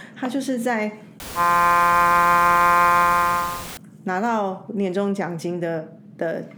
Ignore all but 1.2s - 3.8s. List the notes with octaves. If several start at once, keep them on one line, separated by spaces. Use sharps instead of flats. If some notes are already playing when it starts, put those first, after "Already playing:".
F3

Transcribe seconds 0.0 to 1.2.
他就是在